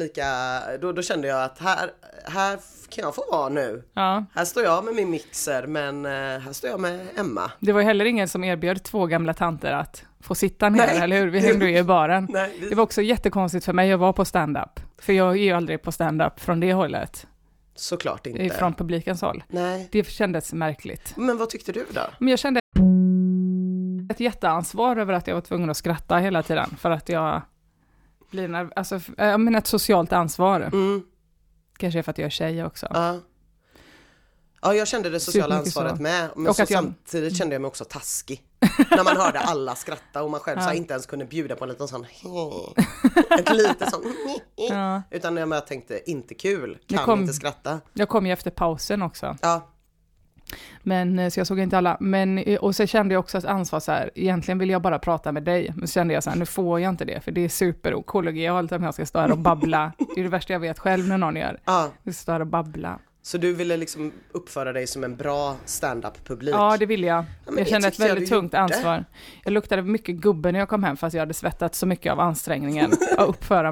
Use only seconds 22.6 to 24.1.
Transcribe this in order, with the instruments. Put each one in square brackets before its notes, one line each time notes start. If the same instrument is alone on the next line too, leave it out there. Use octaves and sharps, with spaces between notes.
[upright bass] F#3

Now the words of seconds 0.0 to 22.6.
lika, då, då kände jag att här, här kan jag få vara nu. Ja, Här står jag med min mixer men eh, här står jag med Emma. det var heller ingen som erbjöd två gamla tanter att få sitta ner, Nej. eller hur? Vi hängde ju i baren. Nej, vi, Det var också jättekonstigt för mig att vara på stand-up. För jag är ju aldrig på stand-up från det hållet, såklart inte. från publikens håll. Nej. Det kändes märkligt. Men vad tyckte du då? Men jag kände